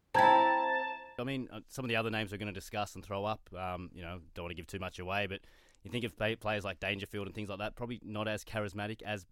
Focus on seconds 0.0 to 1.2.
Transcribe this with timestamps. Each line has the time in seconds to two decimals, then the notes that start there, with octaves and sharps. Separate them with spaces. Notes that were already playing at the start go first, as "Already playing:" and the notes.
0.15 C4 E4 A5 A#5 G#6